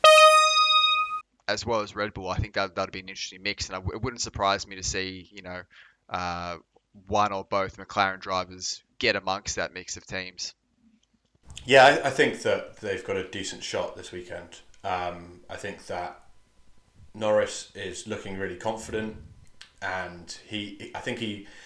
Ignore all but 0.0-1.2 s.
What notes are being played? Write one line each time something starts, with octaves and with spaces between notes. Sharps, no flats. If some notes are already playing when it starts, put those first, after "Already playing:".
D#5
D#6